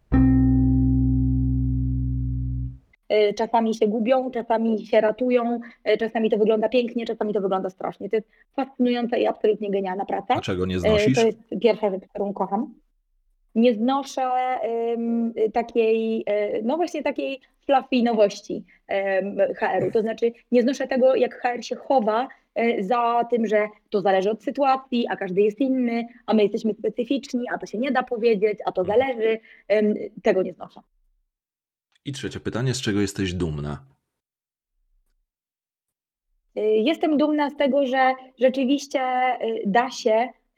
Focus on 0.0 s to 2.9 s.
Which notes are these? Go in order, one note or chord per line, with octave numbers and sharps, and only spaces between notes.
B1 C4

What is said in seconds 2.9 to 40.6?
e, czasami się gubią, czasami się ratują, czasami to wygląda pięknie, czasami to wygląda strasznie. To jest fascynująca i absolutnie genialna praca. A czego nie znosisz? To jest pierwsza rzecz, którą kocham. Nie znoszę um, takiej, no właśnie takiej fluffy nowości um, HR-u. To znaczy, nie znoszę tego, jak HR się chowa E, za tym, że to zależy od sytuacji, a każdy jest inny, a my jesteśmy specyficzni, a to się nie da powiedzieć, a to zależy. Tego nie znoszę. I trzecie pytanie, z czego jesteś dumna? E, jestem dumna z tego, że rzeczywiście e, da się